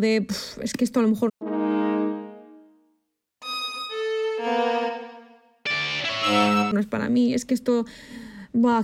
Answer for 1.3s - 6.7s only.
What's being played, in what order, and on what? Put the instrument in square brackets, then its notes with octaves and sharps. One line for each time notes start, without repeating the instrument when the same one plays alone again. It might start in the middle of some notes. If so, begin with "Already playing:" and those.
[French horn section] G#3 A#3 D#4
[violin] D#6
A4
A#3 B3
[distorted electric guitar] D2 D5
E4 C#5
[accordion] G#2 E6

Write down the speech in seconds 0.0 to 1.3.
de, es que esto a lo mejor